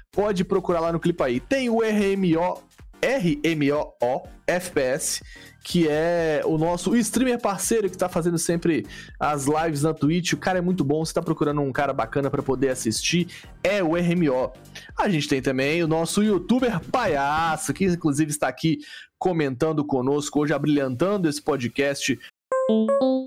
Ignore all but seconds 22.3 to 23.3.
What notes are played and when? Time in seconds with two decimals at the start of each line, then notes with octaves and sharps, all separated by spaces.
22.52 C5
22.69 A3
22.88 C#5
23.01 C4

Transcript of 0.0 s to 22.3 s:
Pode procurar lá no Clipa aí. Tem o RMO RMOO FPS, que é o nosso streamer parceiro que tá fazendo sempre as lives na Twitch. O cara é muito bom, você tá procurando um cara bacana pra poder assistir, é o RMO. A gente tem também o nosso youtuber palhaço, que inclusive está aqui comentando conosco hoje, abrilhantando esse podcast.